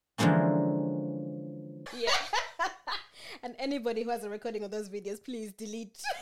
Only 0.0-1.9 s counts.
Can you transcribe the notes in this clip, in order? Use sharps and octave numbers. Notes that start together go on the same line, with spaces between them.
D3 E3 F3 G#3 A#3 C#4